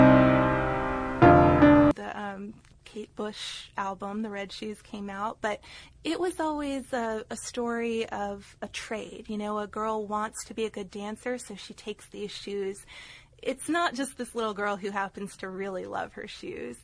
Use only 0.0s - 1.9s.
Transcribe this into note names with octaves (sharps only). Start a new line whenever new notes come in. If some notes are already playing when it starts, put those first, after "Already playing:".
Already playing: C2 C3 G3 C4 D#4
F1 F2 D3 F4
D4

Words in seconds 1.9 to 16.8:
the um, Kate Bush album, The Red Shoes, came out, but it was always a, a, story of a trade. You know, a girl wants to be a good dancer, so she takes these shoes. It's not just this little girl who happens to really love her shoes.